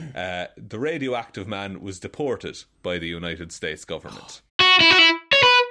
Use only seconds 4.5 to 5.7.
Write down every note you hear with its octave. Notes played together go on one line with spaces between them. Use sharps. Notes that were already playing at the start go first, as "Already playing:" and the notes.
F#4
E4
F#4
E4
C#5
B4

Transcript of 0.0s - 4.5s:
uh, the radioactive man was deported by the United States government.